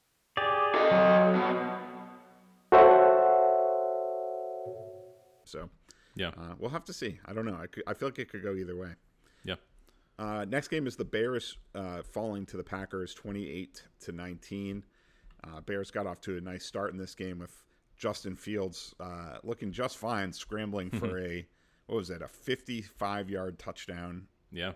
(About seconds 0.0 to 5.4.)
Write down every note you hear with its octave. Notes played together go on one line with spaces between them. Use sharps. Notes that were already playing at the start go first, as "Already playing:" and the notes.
G4 G#4 D5
A4 D#5
F#3
B2
F#4 A4 C5 C#5 E5 F#5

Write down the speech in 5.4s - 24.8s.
So yeah, uh, we'll have to see. I don't know. I, could, I feel like it could go either way. Yeah. Uh, next game is the Bears uh, falling to the Packers, twenty-eight to nineteen. Uh, Bears got off to a nice start in this game with Justin Fields uh, looking just fine, scrambling for a what was it, a fifty-five-yard touchdown yeah.